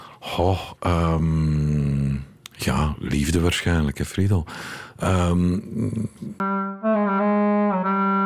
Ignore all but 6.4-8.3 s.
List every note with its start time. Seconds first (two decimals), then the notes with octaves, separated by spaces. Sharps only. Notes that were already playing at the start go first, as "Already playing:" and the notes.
Already playing: G3
6.84 A3
6.95 G#3
7.07 G3
7.20 G#3
7.73 F#3
7.84 G3